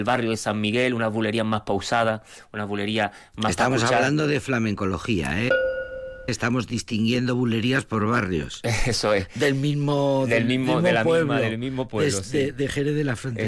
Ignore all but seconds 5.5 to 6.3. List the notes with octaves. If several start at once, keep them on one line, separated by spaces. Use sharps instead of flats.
C5